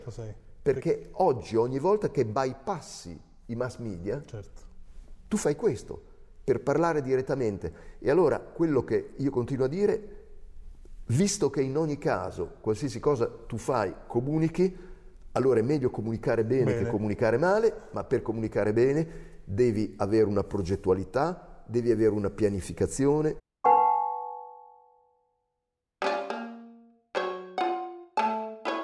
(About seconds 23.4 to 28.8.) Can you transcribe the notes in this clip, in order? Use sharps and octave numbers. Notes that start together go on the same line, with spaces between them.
B4 F#5 G#5 A5 C#6
G3 C#4 F4
A#3
F#3 C5 C#5
F4 F#5
A3 A5
E4 B4 C#5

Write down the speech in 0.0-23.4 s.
Lo sei. Perché oggi ogni volta che bypassi i mass media, certo. tu fai questo per parlare direttamente. E allora quello che io continuo a dire, visto che in ogni caso qualsiasi cosa tu fai, comunichi, allora è meglio comunicare bene, bene. che comunicare male, ma per comunicare bene devi avere una progettualità, devi avere una pianificazione,